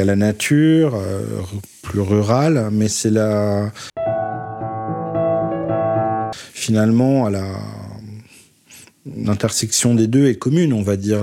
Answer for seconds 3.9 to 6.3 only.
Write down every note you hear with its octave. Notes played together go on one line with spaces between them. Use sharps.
E5
A2 F#5
A2
A2
E3
A2 E5
E3
C#5
D5
A2 E5
A2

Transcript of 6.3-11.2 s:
finalement, à la l'intersection des deux est commune, on va dire,